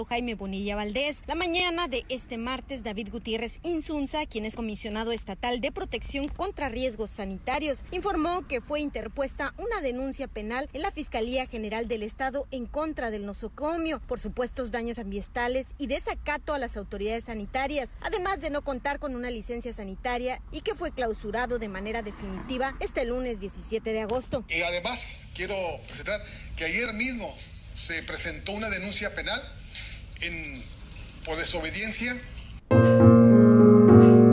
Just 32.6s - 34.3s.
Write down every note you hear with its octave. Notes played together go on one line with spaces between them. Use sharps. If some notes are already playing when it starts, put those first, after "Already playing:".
A#2 C5
A#2
G#3
G#3
A#2 F#4